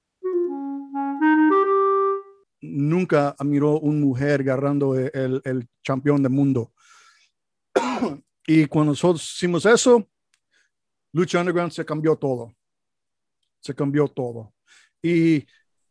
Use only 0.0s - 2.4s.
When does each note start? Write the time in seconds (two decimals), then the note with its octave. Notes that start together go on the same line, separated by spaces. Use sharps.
0.24 F#4
0.33 F4
0.48 C#4
0.92 C#4
1.21 D#4
1.35 D#4
1.50 G4
1.64 G4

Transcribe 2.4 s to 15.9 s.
nunca miró una mujer agarrando el, el campeón del mundo. y cuando nosotros hicimos eso, Lucha Underground se cambió todo. Se cambió todo. Y